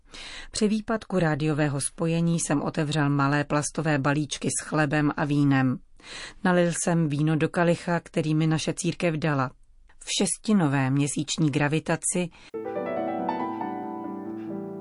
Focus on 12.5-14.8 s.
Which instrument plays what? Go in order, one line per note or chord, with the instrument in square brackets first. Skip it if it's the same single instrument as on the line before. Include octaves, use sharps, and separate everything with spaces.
[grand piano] A2 A4
G4 B4
F#3 B3 B4 D5
C#5 E5
A2 D5 F#5
E5 G5
F#3 B3
F#5 A5
A2 G5 B5
G3 D4 F#5 A5
A2
G3 D4
A2
E3 G3